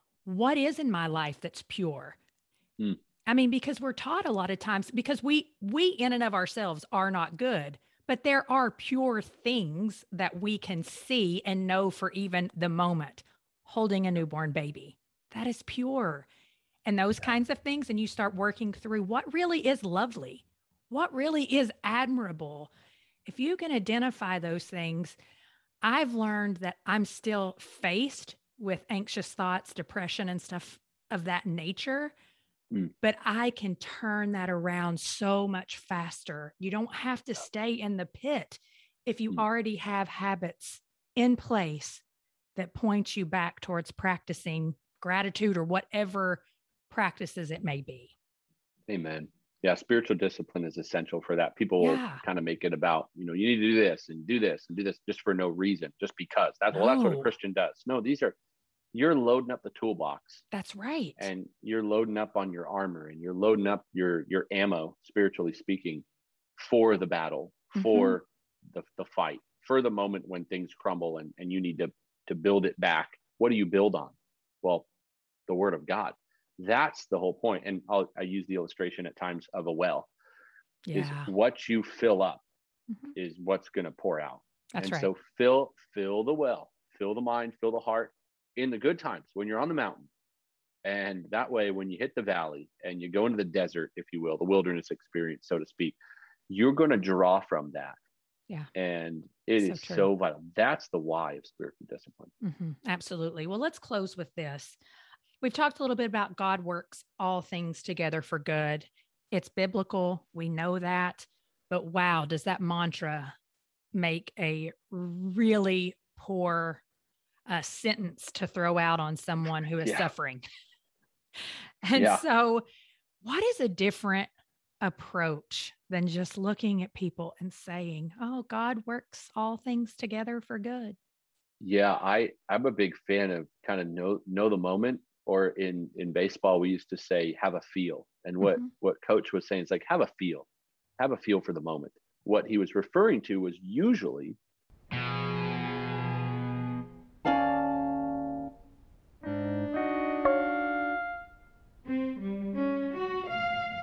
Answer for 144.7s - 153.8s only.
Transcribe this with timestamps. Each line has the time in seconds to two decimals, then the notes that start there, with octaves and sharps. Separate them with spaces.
144.93 B2 F3 G#4
147.25 D#2 G#3 C#4 D5 F5 A5
149.23 G#2 D4 D#4
149.74 D#4 F#4 D#5
150.25 C#5 F5
151.87 C4
152.21 G3
152.56 C#4
152.96 F#4
153.26 F5